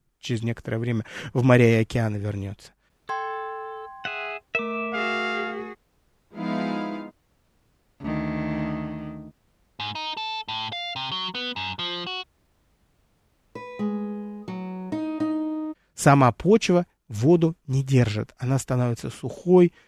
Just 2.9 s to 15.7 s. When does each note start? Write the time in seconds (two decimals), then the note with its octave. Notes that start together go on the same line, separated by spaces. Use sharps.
3.09 A4 G5 C6 G#6
4.05 G#4 E5 F#5
4.55 A3 A#4 E5 D6
4.93 F#4 G#4 F5
6.34 F3 G#3 B3 D#4 E4 F5
8.01 D2 D#3
9.80 G#2
9.95 D#4
10.17 A4
10.48 A2
10.72 F5
10.96 C3
11.12 F#3
11.35 B3
11.56 F#2
11.79 F3
12.07 F#4
13.55 B4
13.79 G#3
14.48 F#3
14.92 D#4
15.20 D#4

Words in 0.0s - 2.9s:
через некоторое время в моря и океаны вернется.